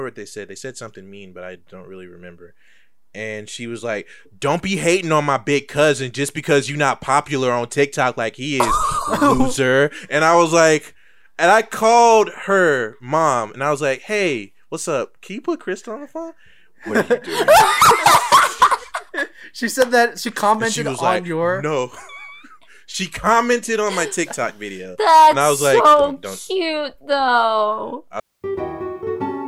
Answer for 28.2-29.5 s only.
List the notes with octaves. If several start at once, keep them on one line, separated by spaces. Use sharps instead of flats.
G4
D#2 E4 F#4 D#5 F#5 G5
F#4
F#4 A4
G3 C#4 A5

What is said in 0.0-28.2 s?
what they said. They said something mean but i don't really remember. And she was like don't be hating on my big cousin just because you're not popular on tiktok like he is loser. And i was like and i called her mom and i was like hey what's up? Can you put krista on the phone? What are you doing? She said that she commented she on like, your. no. She commented on my TikTok video, That's and I was like, so don't, don't. cute though. I